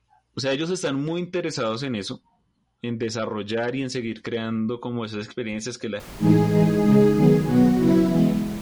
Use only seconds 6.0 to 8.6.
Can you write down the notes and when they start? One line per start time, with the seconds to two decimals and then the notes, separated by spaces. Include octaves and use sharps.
6.18 A2 E3 G#3 D#4 G#4
6.49 E3 G#3 D#4
6.82 C#3 G#3 D#4
7.13 D#3 F#3 B3
7.46 B2 F#3 B3 F#4
7.77 C#3 F#3 B3 E4
8.09 E3 G#3 B3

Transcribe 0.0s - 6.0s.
O sea, ellos están muy interesados en eso, en desarrollar y en seguir creando como esas experiencias que la